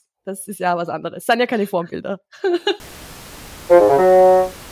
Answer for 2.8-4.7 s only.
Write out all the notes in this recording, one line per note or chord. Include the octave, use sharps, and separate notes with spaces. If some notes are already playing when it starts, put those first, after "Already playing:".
F3
G#2
C#3
F#3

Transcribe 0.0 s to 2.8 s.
das ist ja was anderes. Das sind ja keine Formbilder.